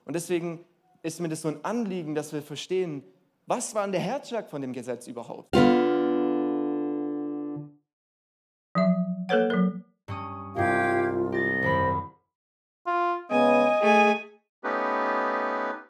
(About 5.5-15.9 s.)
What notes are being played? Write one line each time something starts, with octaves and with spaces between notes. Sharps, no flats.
D3 B3 F4 F5
F3 F#3 E5
A#3 A4 B4 C#5 F#5
F#3 A#4
G2 C#4 D#6
C2 G2 G#3 F4 G4 F5 G#6
G4 D#5 A6
G#1 F#2 C5 B5
F4
C#3 G#3 B3 D#5 G#5
A3 G#4 G#5
A3 B3 C#4 D#4 G4 B4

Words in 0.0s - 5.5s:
Und deswegen ist mir das so ein Anliegen, dass wir verstehen, was war denn der Herzschlag von dem Gesetz überhaupt?